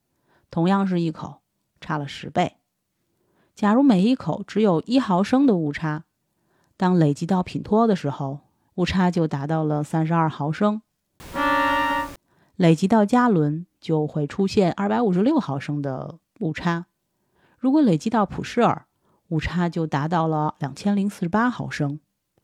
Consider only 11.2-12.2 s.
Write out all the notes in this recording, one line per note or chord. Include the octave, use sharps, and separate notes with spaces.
C#4 D4 A#5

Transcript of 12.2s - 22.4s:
累积到加仑就会出现二百五十六毫升的误差，如果累积到普世尔，误差就达到了两千零四十八毫升，